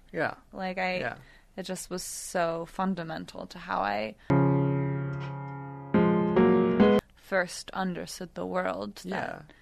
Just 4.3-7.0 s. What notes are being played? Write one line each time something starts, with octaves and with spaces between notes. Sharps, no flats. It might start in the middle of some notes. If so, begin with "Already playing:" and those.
Already playing: C#3 F3
F3 G#3
F#3 A#3
G#3 B3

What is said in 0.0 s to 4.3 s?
yeah, Like I yeah, it just was so fundamental to how I